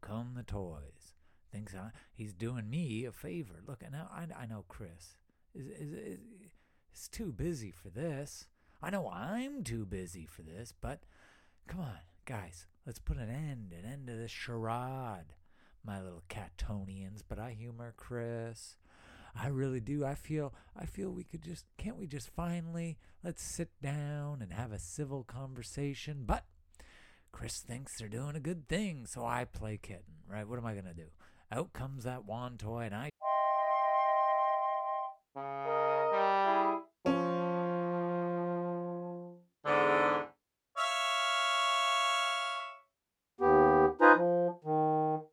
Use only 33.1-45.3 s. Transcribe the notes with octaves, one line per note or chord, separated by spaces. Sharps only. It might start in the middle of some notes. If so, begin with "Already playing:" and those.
D#5 E5 G5 C6
C#3
A#4 D#5
G3
E4 G#4
F3 C#4
E2 G#2 D3
C#5 E5 F5
D#2 B3 G4
D#4 F4 B4 C5 G#5 A#5
F3
D#3